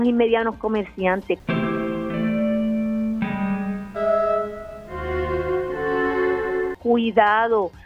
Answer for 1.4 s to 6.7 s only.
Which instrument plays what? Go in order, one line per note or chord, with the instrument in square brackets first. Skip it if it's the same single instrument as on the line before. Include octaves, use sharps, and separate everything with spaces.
[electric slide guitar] E3 A3 E4 G4 C5
A3 D5
G3 G#3
[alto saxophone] G#3 [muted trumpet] E5
[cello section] D#2 F4 F#4 C5
C#4 F#4 A4 C5